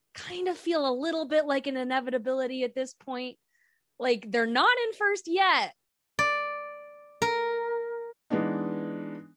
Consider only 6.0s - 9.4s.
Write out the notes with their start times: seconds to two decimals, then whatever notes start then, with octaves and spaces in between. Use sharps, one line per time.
6.19 D5
7.22 A#4
8.30 E3 G#3 B3 D4 D#4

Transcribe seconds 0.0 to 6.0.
kind of feel a little bit like an inevitability at this point? Like they're not in first yet,